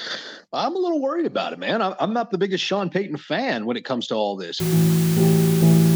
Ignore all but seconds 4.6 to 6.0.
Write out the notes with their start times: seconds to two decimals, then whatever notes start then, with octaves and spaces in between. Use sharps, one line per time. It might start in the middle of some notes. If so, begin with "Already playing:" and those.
Already playing: A2 E3 F#4
4.73 A2 E3
5.16 A2 E3 G4
5.61 A2 E3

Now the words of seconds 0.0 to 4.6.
I'm a little worried about it, man. I'm not the biggest Sean Payton fan when it comes to all this.